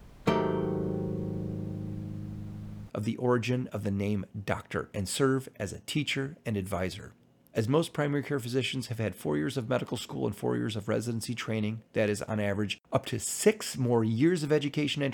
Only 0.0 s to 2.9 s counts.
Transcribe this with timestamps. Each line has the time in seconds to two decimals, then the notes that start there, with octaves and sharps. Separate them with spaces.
0.27 G#2 D#3 F#3 A3 G4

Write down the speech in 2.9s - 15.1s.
of the origin of the name doctor and serve as a teacher and advisor. As most primary care physicians have had four years of medical school and four years of residency training, that is, on average, up to six more years of education and